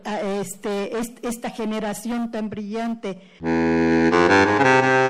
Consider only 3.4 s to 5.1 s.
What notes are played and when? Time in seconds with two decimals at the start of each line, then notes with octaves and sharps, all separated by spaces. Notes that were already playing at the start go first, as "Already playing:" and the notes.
3.41 E2
4.11 F2
4.28 G2
4.45 G#2
4.59 C#3
4.63 C3
4.81 C3